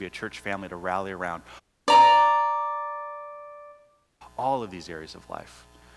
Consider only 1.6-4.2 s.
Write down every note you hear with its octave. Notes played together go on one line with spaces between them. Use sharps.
D5 A#5